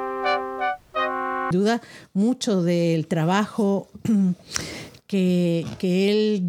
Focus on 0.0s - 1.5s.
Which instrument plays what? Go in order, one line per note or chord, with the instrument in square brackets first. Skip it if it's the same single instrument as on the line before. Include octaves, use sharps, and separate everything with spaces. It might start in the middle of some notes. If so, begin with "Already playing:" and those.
Already playing: [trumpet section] C4 G4
D5 F#5
D5 F#5
C4 F#4 C5 D#5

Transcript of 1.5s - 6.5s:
duda, mucho del trabajo que, que él